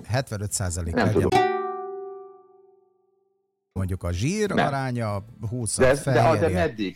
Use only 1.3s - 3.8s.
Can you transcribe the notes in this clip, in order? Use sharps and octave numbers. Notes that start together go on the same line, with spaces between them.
F#4 G4